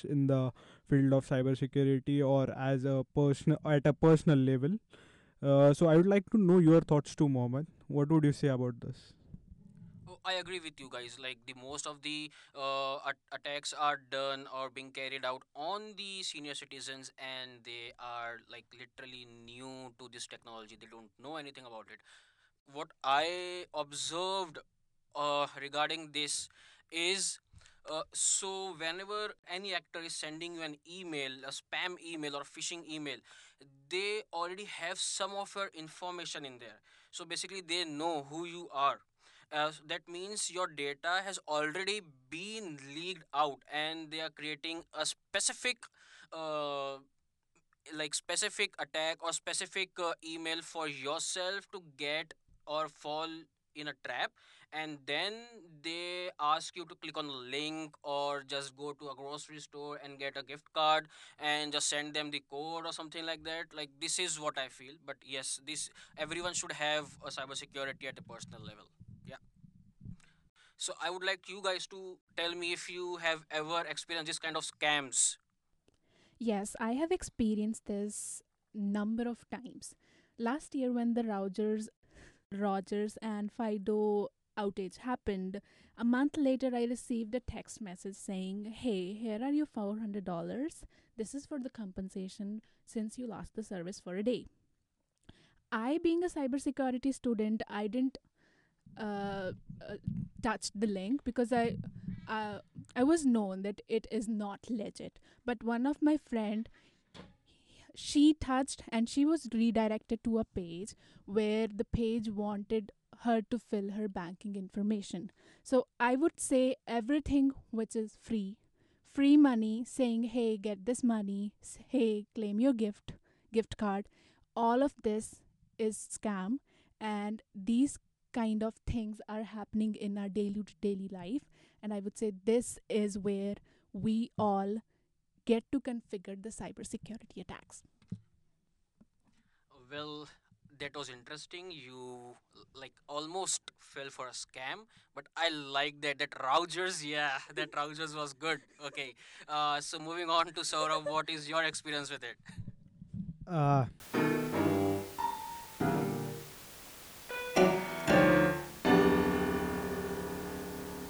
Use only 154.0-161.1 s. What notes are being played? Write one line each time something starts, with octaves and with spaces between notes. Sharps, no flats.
B2 D#3 A3
G2 D#3 E3 G#3
A5 A#5
B1 B2 E3 G#4 F#5
A#2 D3 G3 A#3
B4
E2 F#3 D4 E4 E5 A#5
D2 F3 G3 D#4 C#5 F#5 A5
D1 F2 B3 D4 G4 A6